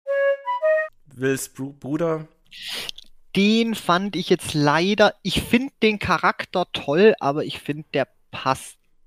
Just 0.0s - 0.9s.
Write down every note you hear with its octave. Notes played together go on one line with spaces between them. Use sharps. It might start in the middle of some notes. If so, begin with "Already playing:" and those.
C#5
B5
D#5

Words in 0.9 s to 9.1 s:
Wills Bruder. den fand ich jetzt leider, ich finde den Charakter toll, aber ich finde, der passt